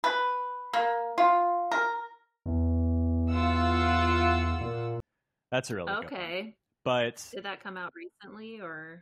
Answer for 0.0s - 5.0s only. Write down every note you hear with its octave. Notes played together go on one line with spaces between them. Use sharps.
B4
A#3
F4
A#4
E2
F4 F#5 E6
A#2